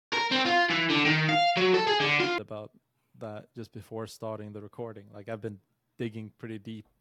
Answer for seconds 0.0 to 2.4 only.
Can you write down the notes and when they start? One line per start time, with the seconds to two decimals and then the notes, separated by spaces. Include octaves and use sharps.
0.13 A#4
0.31 C4
0.45 F4
0.70 E3
0.90 D3
1.05 D#3
1.29 F5
1.57 F#3
1.74 A4
1.87 G#4
2.00 D3
2.20 F4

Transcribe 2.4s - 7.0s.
about that just before starting the recording. Like I've been digging pretty deep